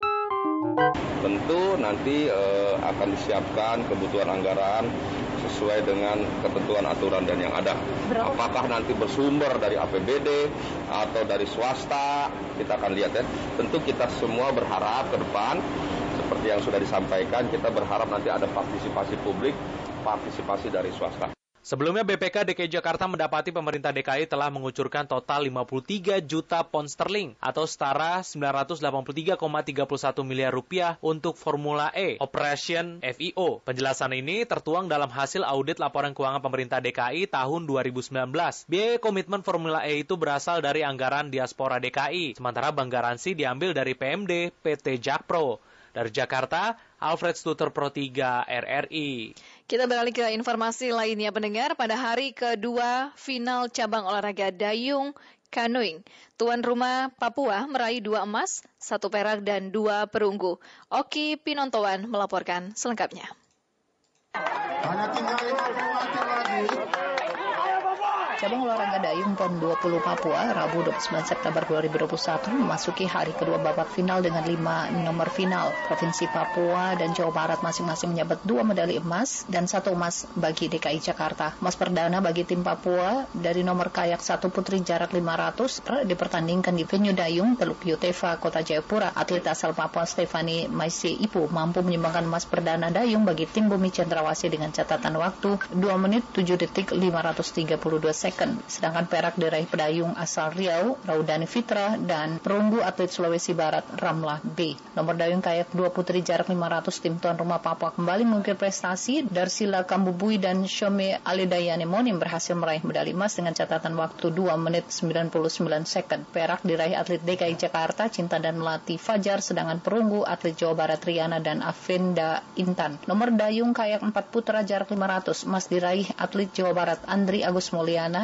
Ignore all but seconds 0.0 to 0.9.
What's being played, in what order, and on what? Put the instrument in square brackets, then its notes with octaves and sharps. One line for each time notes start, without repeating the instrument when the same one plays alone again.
[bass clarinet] G#4 [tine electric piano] E6
[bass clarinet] G4 [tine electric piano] C6
[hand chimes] D#4
[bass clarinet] A#2 [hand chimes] A5
[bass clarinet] D3 [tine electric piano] B4 B5 G6 [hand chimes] F#5 A5 C6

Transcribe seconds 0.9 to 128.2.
Tentu nanti eh, akan disiapkan kebutuhan anggaran sesuai dengan ketentuan aturan dan yang ada. Apakah nanti bersumber dari APBD atau dari swasta, kita akan lihat ya. Tentu kita semua berharap ke depan seperti yang sudah disampaikan, kita berharap nanti ada partisipasi publik, partisipasi dari swasta. Sebelumnya BPK DKI Jakarta mendapati pemerintah DKI telah mengucurkan total 53 juta pound sterling atau setara 983,31 miliar rupiah untuk Formula E Operation FIO. Penjelasan ini tertuang dalam hasil audit laporan keuangan pemerintah DKI tahun 2019. Biaya komitmen Formula E itu berasal dari anggaran diaspora DKI, sementara bank garansi diambil dari PMD PT Jakpro. Dari Jakarta, Alfred Stuter Pro 3 RRI. Kita beralih ke informasi lainnya pendengar pada hari kedua final cabang olahraga dayung kanoing. Tuan rumah Papua meraih dua emas, satu perak dan dua perunggu. Oki Pinontoan melaporkan selengkapnya. Cabang olahraga dayung PON 20 Papua Rabu 29 September 2021 memasuki hari kedua babak final dengan lima nomor final. Provinsi Papua dan Jawa Barat masing-masing menyabet dua medali emas dan satu emas bagi DKI Jakarta. Emas perdana bagi tim Papua dari nomor kayak satu putri jarak 500 dipertandingkan di venue dayung Teluk Yoteva, Kota Jayapura. Atlet asal Papua Stefani Maisi Ipu mampu menyumbangkan emas perdana dayung bagi tim Bumi Cendrawasih dengan catatan waktu 2 menit 7 detik 532 second second. Sedangkan perak diraih pedayung asal Riau, Raudani Fitra, dan perunggu atlet Sulawesi Barat, Ramlah B. Nomor dayung kayak dua putri jarak 500 tim tuan rumah Papua kembali mengukir prestasi. Darsila Kambubui dan Shome Alidayani Monim berhasil meraih medali emas dengan catatan waktu 2 menit 99 second. Perak diraih atlet DKI Jakarta, Cinta dan Melati Fajar, sedangkan perunggu atlet Jawa Barat Riana dan Avenda Intan. Nomor dayung kayak 4 putra jarak 500 emas diraih atlet Jawa Barat Andri Agus Mulyana